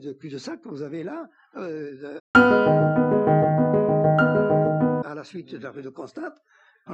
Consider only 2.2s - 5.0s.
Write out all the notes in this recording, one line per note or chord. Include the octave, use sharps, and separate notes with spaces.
B3 F6
G#3
D#3
D#3
B3
G#3
D#3
D#3
B3
G#3
D#3
D#3
B3 F6
G#3
D#3
D#3
B3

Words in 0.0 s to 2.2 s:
de cul-de-sac que vous avez là, euh,